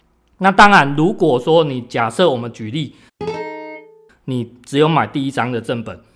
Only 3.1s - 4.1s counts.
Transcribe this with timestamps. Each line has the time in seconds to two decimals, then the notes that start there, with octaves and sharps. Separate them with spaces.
3.21 G#4
3.27 A4
3.34 D#4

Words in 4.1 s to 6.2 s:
你只有买第一张的正本，